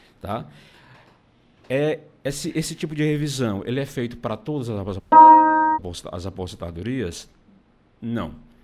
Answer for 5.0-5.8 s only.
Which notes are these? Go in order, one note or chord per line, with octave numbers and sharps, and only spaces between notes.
D#4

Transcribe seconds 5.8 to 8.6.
as aposentadorias? Não.